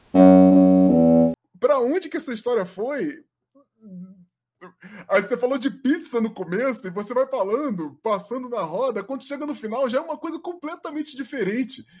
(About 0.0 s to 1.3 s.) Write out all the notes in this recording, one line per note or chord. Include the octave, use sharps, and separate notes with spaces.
F#2
F#2
E2